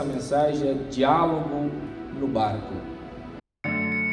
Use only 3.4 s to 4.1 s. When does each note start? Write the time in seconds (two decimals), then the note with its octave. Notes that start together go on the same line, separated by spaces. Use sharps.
3.64 F#2 D3 A3 D4 C#7
3.92 C#7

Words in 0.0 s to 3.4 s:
mensagem é diálogo no barco.